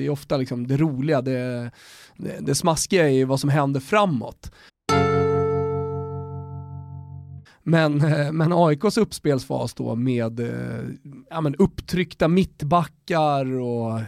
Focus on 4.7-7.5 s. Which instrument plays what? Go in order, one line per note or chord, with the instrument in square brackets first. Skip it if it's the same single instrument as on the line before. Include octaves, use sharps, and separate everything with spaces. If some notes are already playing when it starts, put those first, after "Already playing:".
[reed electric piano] F#2 C#3 F5 [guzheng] A4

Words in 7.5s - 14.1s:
Men, eh, men AIKs uppspelsfas då med eh, ja, men upptryckta mittbackar och